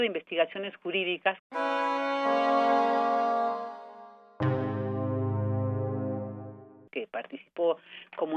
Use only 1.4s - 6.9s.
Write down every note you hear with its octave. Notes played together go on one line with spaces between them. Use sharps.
C#4 E4 B4
G#3 A#3
G#2 C3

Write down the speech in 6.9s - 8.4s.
que participó como